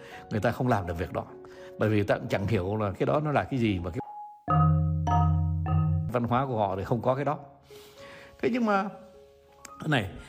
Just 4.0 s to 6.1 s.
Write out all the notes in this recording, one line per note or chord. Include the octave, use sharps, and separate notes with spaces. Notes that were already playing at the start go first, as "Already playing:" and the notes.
Already playing: G#5
F2 D#3
F2 D#3 A#5
F#2 D#3